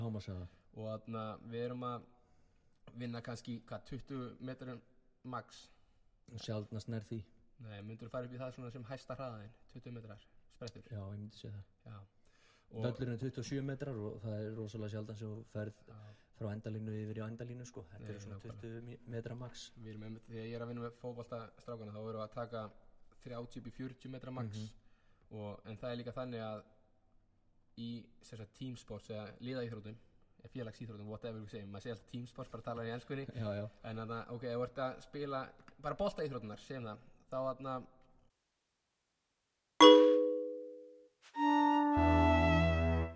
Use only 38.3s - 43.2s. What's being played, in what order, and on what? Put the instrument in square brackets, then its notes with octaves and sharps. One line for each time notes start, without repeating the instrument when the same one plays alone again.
[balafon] D#4 [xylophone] G#4 B4 C#6
[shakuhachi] D4 [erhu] A#5
[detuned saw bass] E2 [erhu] E5